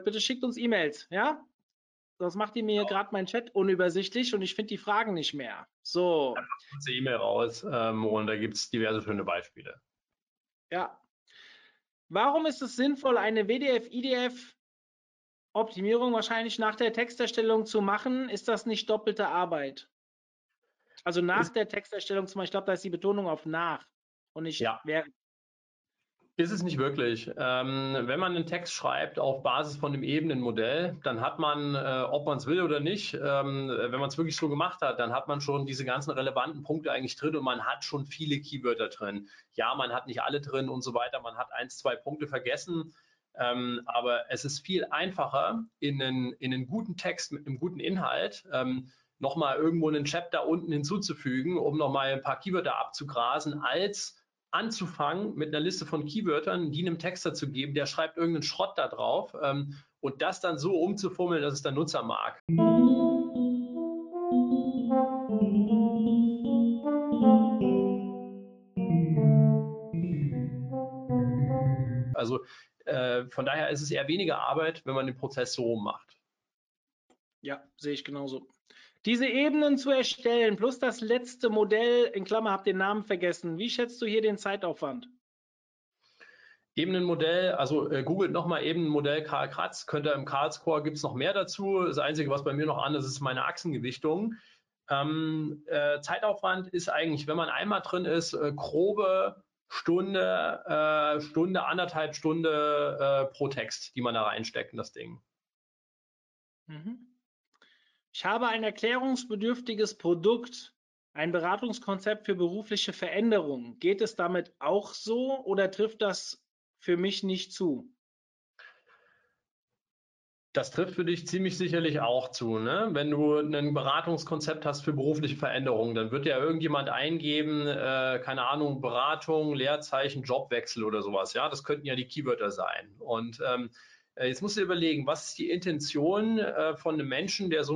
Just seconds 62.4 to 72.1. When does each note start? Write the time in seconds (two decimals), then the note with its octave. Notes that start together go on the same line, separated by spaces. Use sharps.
62.49 E3
62.58 A3 E4
62.67 A#3
62.77 B3
62.87 C4
62.97 E4
63.35 B3
63.75 E4
64.13 F4
64.32 B3
64.51 C4
64.64 C4
64.78 A#3
64.90 C4
65.29 G#3 A3
65.41 G3
65.55 G#3
65.67 A3 A#3
65.96 A3
66.06 A#3
66.45 A#3 C#4
66.84 D4
67.12 A#3
67.22 A3 C4
67.61 G3 B3
68.77 F#3 A#3
68.90 E3
69.03 D#3
69.15 D3 A3
69.93 E3
70.03 F3
70.12 D3
70.22 C#3
70.32 C3 B3
70.71 C4
71.09 C3 B3
71.19 B2
71.29 C3
71.38 C#3
71.48 C3 C4
71.57 C#3
71.66 C3
71.80 C3
71.87 B2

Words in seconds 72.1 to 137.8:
Also äh, von daher ist es eher weniger Arbeit, wenn man den Prozess so macht. Ja, sehe ich genauso. Diese Ebenen zu erstellen, plus das letzte Modell, in Klammer, hab den Namen vergessen. Wie schätzt du hier den Zeitaufwand? Ebenenmodell, also äh, googelt nochmal Ebenenmodell Karl Kratz, könnt ihr im Karlscore gibt es noch mehr dazu. Das Einzige, was bei mir noch anders ist, ist meine Achsengewichtung. Ähm, äh, Zeitaufwand ist eigentlich, wenn man einmal drin ist, äh, grobe Stunde, äh, Stunde, anderthalb Stunde äh, pro Text, die man da reinsteckt in das Ding. Mhm. Ich habe ein erklärungsbedürftiges Produkt, ein Beratungskonzept für berufliche Veränderungen. Geht es damit auch so oder trifft das für mich nicht zu. Das trifft für dich ziemlich sicherlich auch zu. Ne? Wenn du ein Beratungskonzept hast für berufliche Veränderungen, dann wird ja irgendjemand eingeben, äh, keine Ahnung, Beratung, Leerzeichen, Jobwechsel oder sowas. Ja, das könnten ja die Keywörter sein. Und ähm, äh, jetzt musst du überlegen, was ist die Intention äh, von einem Menschen, der so